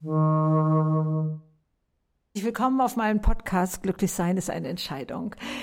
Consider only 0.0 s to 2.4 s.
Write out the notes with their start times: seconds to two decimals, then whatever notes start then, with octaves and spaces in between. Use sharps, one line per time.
0.02 D#3